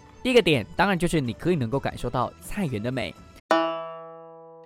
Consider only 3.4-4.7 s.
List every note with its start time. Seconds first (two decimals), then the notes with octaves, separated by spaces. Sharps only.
3.51 E3